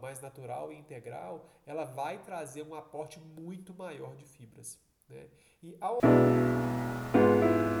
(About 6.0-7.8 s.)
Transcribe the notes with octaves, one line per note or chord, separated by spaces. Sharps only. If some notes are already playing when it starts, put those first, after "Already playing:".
B1 B2 G#3 B3 D4 E4
G#2 G#3 B3 F4
E4